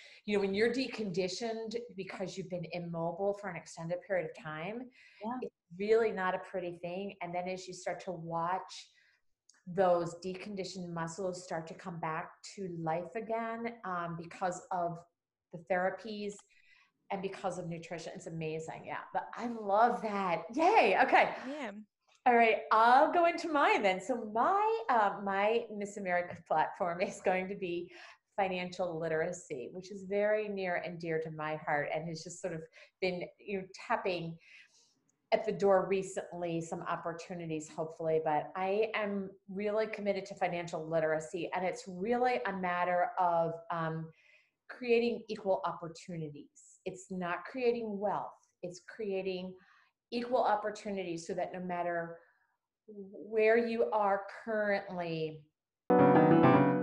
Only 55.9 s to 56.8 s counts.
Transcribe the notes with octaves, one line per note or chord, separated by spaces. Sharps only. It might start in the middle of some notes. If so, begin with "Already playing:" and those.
Already playing: F#3 B3 D4
C#3
D#3
E3
C3
C#3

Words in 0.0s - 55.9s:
you know when you're deconditioned because you've been immobile for an extended period of time Yeah. it's really not a pretty thing and then as you start to watch those deconditioned muscles start to come back to life again um, because of the therapies and because of nutrition it's amazing yeah but i love that yay okay Yeah. All right, I'll go into mine then. So my uh, my Miss America platform is going to be financial literacy, which is very near and dear to my heart, and has just sort of been you know tapping at the door recently. Some opportunities, hopefully, but I am really committed to financial literacy, and it's really a matter of um, creating equal opportunities. It's not creating wealth; it's creating equal opportunity so that no matter where you are currently